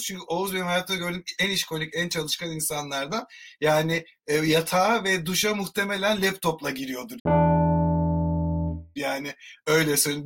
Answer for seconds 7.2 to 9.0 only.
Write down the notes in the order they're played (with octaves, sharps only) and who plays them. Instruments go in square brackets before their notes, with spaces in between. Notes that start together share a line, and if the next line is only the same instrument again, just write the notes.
[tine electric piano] E2 D4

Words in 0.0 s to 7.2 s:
Çünkü Oğuz benim hayatta gördüğüm en işkolik, en çalışkan insanlardan. Yani e, yatağa ve duşa muhtemelen laptopla giriyordur.